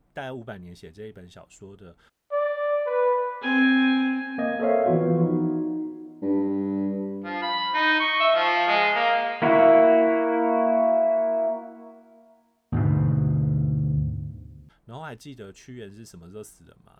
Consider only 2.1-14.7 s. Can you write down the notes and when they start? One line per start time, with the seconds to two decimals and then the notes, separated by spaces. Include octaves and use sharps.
2.32 D5
2.86 B4
3.42 C4 G#5
4.38 A#3 D#5 G#6
4.60 A4 A#4 C5 C#5 E5 F5
4.86 E3 F3 B3 F4 F#4
5.23 D#4
6.22 G2
7.24 F3
7.42 B5
7.74 D#4
8.00 C#6
8.20 E5
8.35 F3
8.67 G#3
8.95 A#3
9.42 A#3 E4 F#4
12.72 D2 G#2 B2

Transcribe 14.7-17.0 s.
然后还记得屈原是什么时候死的吗？